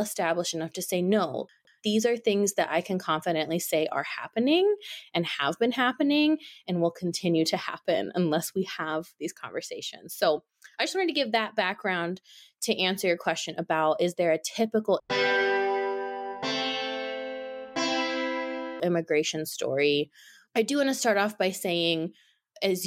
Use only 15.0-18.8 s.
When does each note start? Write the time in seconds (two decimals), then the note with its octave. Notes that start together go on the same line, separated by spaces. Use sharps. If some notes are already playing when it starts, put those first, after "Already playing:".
15.10 G3 B3
16.43 A3 C4
17.76 C4 E4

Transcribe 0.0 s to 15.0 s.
established enough to say, no, these are things that I can confidently say are happening and have been happening and will continue to happen unless we have these conversations. So I just wanted to give that background to answer your question about is there a typical